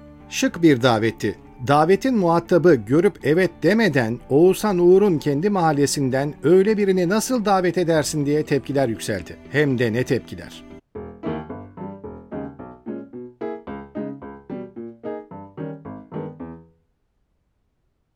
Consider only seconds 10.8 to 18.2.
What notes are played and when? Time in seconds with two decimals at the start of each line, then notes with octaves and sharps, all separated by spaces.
10.95 E1
11.23 D#2 D#3 A#3 E4
11.49 G1
11.77 G2 G3
12.04 E1
12.31 D#2 C#3 G#3 D#4
12.59 B1
12.86 A#2 G#3 C#4
13.13 B2
13.41 A#3 E4 G#4
13.67 C#2
13.95 C#3 G#3 D#4
14.22 C#2
14.50 B2 G3
14.76 A#2
15.03 A#3 D#4 G#4
15.31 G2
15.57 D#3 G3 C#4
15.85 G#1
16.12 G2 D#3 G#3 B3
16.40 E2